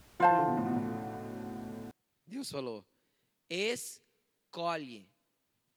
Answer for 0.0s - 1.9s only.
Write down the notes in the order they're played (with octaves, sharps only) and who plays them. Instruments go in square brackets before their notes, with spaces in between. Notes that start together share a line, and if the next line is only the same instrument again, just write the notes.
[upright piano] F3 [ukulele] F4 C5 F5 A5
[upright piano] E3
D3
B2
A2
B2
A2